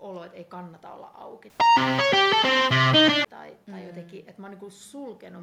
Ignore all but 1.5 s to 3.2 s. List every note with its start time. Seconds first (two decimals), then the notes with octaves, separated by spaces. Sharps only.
1.61 A#5
1.77 C3
1.98 C#5
2.13 G4
2.33 A4
2.44 C4
2.71 C3
2.94 D#4
3.08 D4